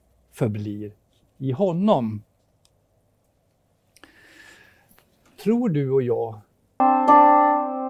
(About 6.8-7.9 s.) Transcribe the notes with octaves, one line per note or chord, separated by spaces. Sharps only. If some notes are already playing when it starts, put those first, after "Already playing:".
Already playing: C4 D4 C5 D5
D4 D5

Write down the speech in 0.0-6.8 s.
förblir i honom. Tror du och jag